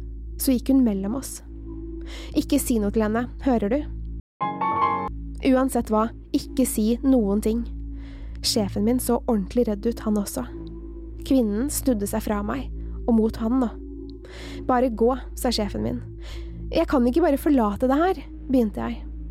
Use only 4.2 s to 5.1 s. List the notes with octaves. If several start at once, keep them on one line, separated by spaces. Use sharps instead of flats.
F#1 G#5 C6
A5 C#6
F#2 C#6
G#5 C6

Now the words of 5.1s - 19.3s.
Uansett hva, ikke si noen ting. Sjefen min så ordentlig redd ut, han også. Kvinnen snudde seg fra meg, og mot han nå. Bare gå, sa sjefen min. Jeg kan ikke bare forlate det her, begynte jeg.